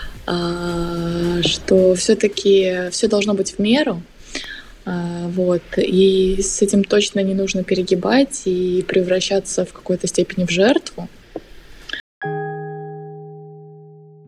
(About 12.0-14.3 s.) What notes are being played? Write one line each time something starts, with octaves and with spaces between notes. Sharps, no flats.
D#3 G#4 G5 G#6